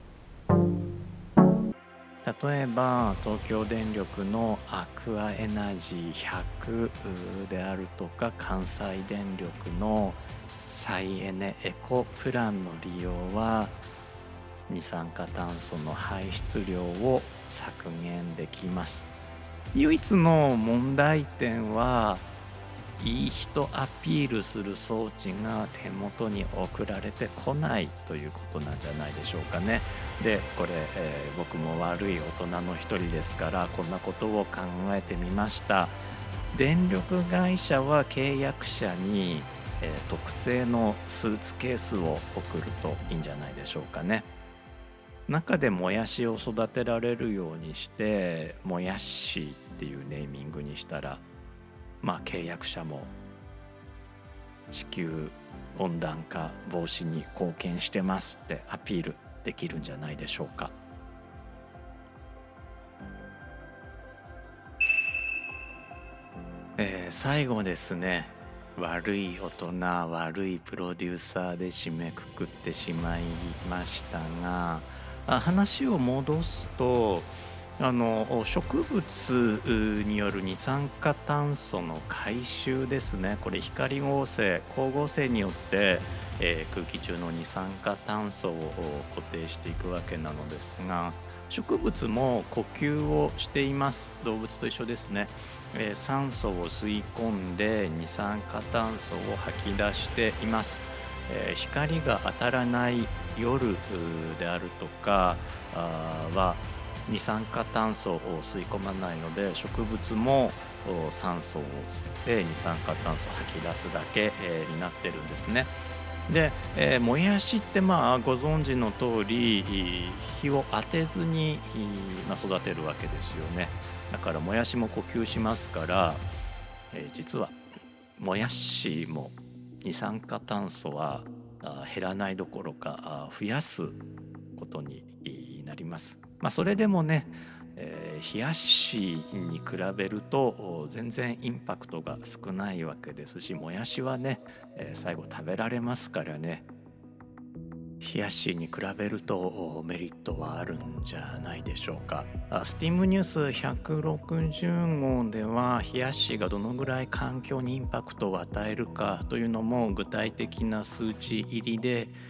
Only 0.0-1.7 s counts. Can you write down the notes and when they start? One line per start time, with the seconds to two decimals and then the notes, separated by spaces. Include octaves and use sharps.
0.49 G2 D3 F3
1.37 D#3 F#3 A3 C#4